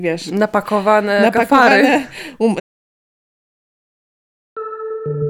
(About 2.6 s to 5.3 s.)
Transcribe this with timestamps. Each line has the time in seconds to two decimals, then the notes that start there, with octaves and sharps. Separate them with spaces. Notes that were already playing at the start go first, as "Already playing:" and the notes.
4.57 A4
5.06 D3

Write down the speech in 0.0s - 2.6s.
wiesz... Napakowane, napakowane um,